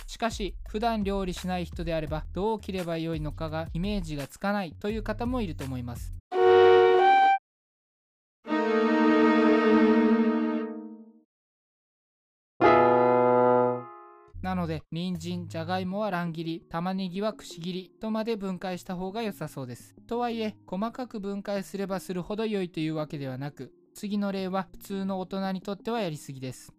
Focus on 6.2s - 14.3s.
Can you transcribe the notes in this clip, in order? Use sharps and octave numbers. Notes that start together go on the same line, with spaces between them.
F#4 A#4
G5
A3 A#3 D#4 A4
B2 F4 G#4 E5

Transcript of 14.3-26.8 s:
なので人参じゃがいもは乱切り玉ねぎはくし切りとまで分解した方が良さそうです。とはいえ細かく分解すればするほど良いというわけではなく次の例は普通の大人にとってはやりすぎです。